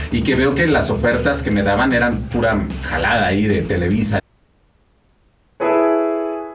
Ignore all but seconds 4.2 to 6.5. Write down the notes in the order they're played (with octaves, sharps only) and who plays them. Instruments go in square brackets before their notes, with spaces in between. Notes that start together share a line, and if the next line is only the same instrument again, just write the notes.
[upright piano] E4 G#4 A4 B4 C#5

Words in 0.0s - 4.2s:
y que veo que las ofertas que me daban eran pura jalada ahí de Televisa,